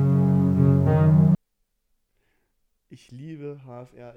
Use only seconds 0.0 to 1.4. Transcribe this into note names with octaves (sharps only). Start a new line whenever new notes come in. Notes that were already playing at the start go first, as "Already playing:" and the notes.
Already playing: F#2 C#3
C#3
D#3